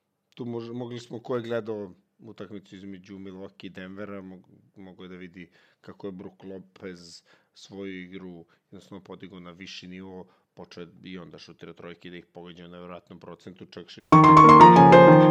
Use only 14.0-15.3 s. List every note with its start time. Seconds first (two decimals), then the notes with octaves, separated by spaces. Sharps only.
14.12 D#3 C#6
14.24 C6
14.28 D#3
14.37 C#6
14.44 A#3 C6
14.60 F3 A#5
14.76 C#3 G#5
14.92 F3 C5
15.08 D#3